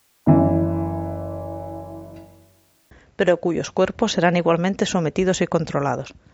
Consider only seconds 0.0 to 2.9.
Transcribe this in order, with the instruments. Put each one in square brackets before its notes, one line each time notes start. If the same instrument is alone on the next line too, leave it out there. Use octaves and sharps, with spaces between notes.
[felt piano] F#1 E3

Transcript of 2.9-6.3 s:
pero cuyos cuerpos serán igualmente sometidos y controlados.